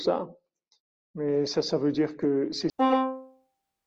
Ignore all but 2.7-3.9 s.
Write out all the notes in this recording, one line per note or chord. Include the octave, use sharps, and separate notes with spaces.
C4